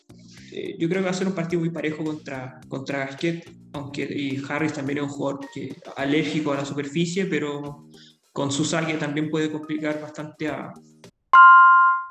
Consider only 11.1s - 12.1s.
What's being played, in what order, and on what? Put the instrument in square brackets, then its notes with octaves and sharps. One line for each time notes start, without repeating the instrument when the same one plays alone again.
[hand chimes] C6 F6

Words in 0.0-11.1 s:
eh, yo creo que va a ser un partido muy parejo contra, contra Gasquet, aunque y Harris también es un jugador que, alérgico a la superficie, pero con su saque también puede complicar bastante a,